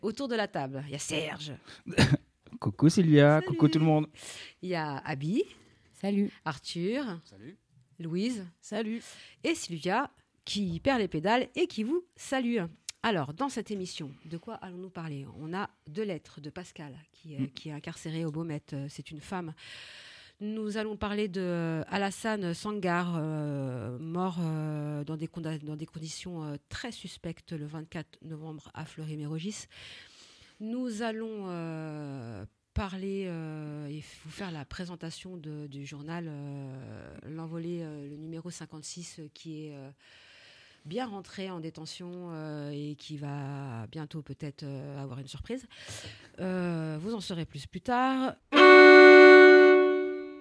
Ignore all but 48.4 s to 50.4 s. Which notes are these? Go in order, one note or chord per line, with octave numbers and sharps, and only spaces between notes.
D4 F#4